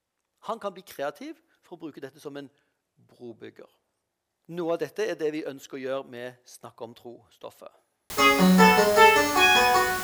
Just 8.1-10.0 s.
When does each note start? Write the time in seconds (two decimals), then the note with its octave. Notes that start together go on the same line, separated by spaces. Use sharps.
8.18 C#4 G#4
8.39 F#3
8.58 B3 A4
8.78 G#3
8.96 G#4 A4
9.16 D4
9.35 F#4 G#5
9.55 B3
9.74 F#4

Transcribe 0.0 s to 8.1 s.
Han kan bli kreativ for å bruke dette som en brobygger. Noe av dette er det vi ønsker å gjøre med Snakk om tro-stoffet.